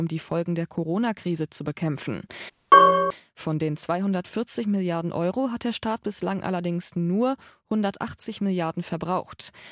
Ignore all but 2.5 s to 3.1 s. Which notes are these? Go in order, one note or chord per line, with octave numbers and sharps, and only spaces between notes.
G4 C#5 C#6